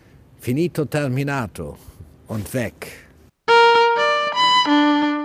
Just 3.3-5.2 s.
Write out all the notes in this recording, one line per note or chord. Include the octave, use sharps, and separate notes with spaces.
A#4
D5
B5
D4